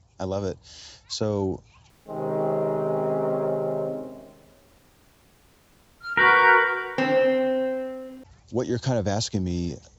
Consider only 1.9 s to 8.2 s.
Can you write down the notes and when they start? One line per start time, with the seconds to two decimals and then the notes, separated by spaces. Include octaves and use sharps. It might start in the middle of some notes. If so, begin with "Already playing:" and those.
2.08 C3 D#3 G#3 C4 C#4
6.00 F6
6.17 F#4 A#4 B4 C#6 G6
6.98 C4